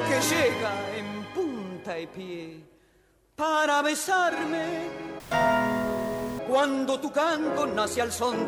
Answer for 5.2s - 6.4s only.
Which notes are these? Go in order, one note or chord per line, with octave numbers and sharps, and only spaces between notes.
E2 B2 G#3 E5 F5 A#5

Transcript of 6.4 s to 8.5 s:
cuando tu canto nace al son